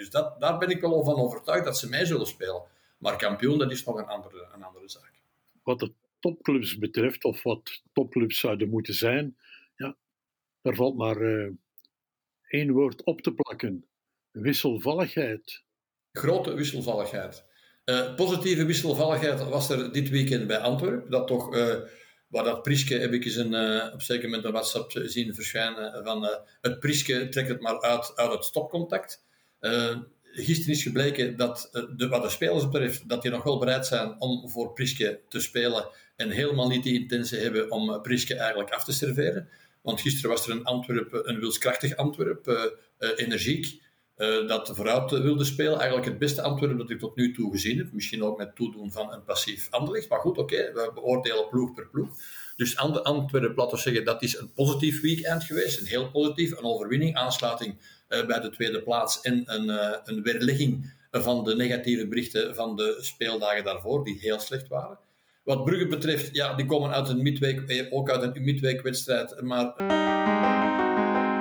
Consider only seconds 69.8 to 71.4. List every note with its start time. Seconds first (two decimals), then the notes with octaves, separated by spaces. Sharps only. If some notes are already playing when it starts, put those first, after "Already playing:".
Already playing: G3
69.90 D#4
70.07 G4
70.26 G#3
70.43 C4
70.62 D#4
70.79 F#4
70.97 G#3
71.15 C4